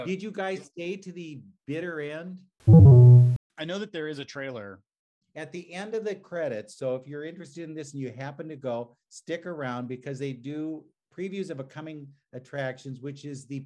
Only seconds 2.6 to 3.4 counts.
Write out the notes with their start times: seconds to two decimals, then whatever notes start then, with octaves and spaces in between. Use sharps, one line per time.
2.67 A2
2.73 E3
2.79 G2
2.85 C#3
2.91 B2